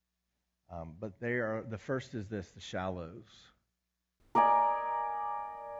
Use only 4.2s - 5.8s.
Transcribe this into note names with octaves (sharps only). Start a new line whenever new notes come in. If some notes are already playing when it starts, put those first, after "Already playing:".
A#4 D5 D#5 G#5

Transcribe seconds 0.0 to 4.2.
Um, but they are the first is this the shallows.